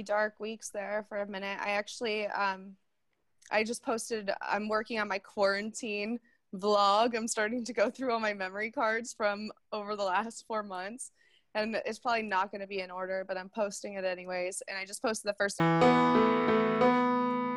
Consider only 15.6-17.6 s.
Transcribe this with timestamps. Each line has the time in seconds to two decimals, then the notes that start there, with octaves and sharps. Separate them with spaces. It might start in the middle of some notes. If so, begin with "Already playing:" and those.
Already playing: E3
15.81 B3
16.15 A3
16.48 A3
16.81 B3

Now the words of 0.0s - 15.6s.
dark weeks there for a minute. I actually, um, I just posted. I'm working on my quarantine vlog. I'm starting to go through all my memory cards from over the last four months, and it's probably not going to be in order, but I'm posting it anyways. And I just posted the first